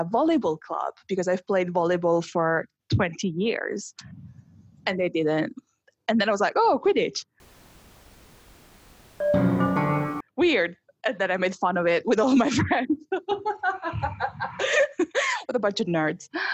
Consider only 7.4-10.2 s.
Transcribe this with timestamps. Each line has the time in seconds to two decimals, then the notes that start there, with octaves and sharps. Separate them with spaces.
9.20 D5
9.34 F#2 B2 F3
9.60 C5 G#5 D6
9.76 D3 G5 A5 C#6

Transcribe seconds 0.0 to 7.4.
volleyball club because I've played volleyball for 20 years and they didn't. And then I was like, oh, Quidditch,